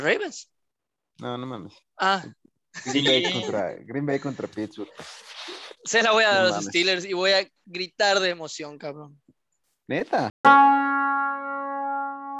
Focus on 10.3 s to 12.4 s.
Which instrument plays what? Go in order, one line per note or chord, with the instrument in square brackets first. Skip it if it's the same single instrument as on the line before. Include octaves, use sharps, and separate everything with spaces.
[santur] C#4 C#5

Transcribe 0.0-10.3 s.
Ravens. No, no mames. Ah, Green Bay contra, Green Bay contra Pittsburgh. se la voy a dar a los mames. Steelers y voy a gritar de emoción, cabrón. Neta.